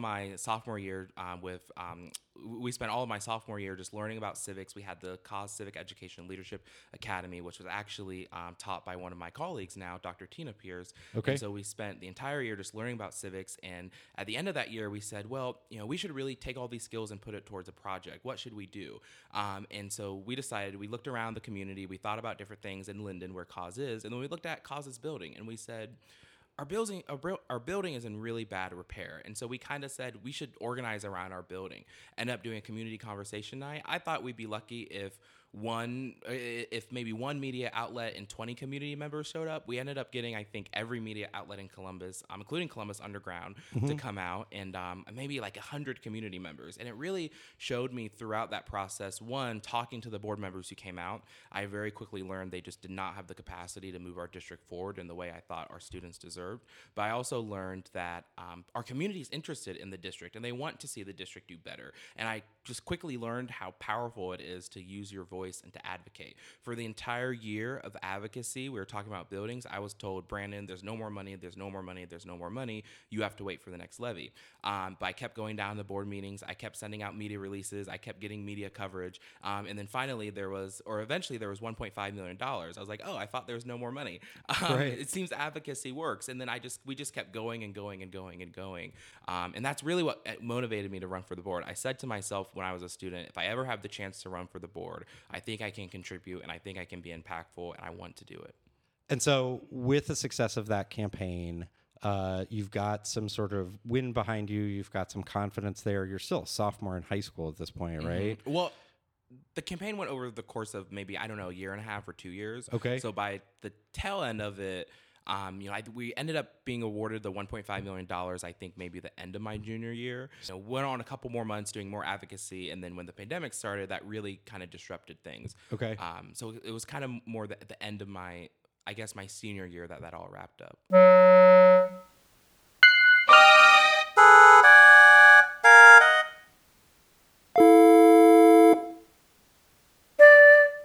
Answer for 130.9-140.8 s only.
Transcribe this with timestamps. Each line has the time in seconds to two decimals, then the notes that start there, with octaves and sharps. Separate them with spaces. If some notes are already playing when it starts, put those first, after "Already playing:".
130.92 F#3
132.83 F#6 C7
133.29 D#5 G5 D6 D#6 F6
134.17 G#4 A4 B4
134.63 D5 F#5 G#5
135.64 A#4 F5 G#5
136.01 D#5 F#5
137.56 E4 A4 F5
140.19 D5